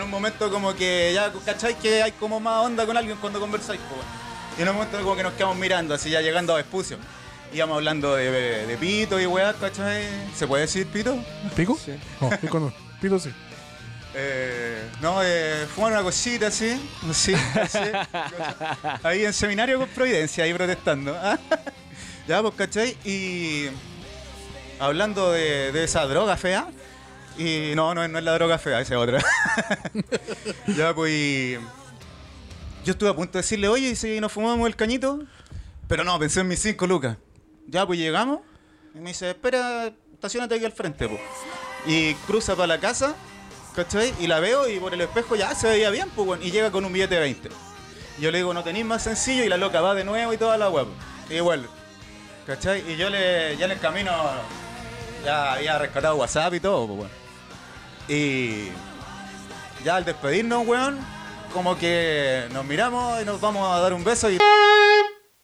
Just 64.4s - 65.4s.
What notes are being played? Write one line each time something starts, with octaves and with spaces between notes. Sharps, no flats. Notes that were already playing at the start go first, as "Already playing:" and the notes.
Already playing: G#4